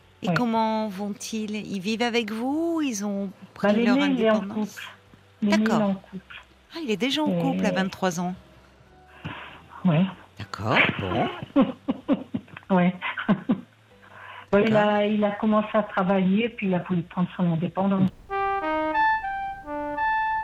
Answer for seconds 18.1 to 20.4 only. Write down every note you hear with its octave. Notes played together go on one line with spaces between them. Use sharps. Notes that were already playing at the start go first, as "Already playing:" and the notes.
G4
D#4
A5
G5
D4
A5